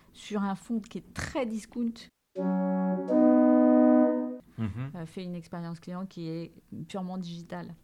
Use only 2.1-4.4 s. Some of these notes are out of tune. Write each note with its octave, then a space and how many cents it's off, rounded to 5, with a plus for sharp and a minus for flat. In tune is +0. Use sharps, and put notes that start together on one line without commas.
F#3 +20 C#4 +10
B3 +20 D#4 -15